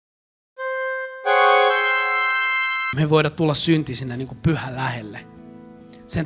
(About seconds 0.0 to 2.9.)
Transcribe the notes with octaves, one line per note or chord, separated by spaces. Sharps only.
C5
G#4 C5 C#5 F#5 G5 C#6
C6 E6 G6